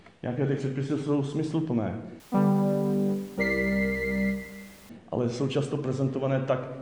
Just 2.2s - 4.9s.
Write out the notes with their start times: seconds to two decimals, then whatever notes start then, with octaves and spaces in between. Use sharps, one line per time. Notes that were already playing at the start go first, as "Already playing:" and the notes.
2.32 D3 G3 B3
3.37 C2 G3 A#4 D5 B6 C7